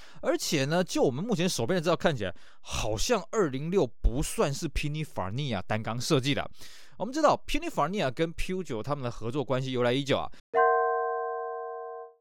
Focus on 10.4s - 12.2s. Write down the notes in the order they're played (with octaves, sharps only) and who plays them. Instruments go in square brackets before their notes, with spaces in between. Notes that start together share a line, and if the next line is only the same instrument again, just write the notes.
[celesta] A#4 E5 F#5 C6 G6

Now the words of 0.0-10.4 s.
而且呢，就我们目前手边的资料看起来，好像二零六不算是 Pininfarina 单缸设计的。我们知道，Pininfarina 跟 Peugeot 他们的合作关系由来已久啊。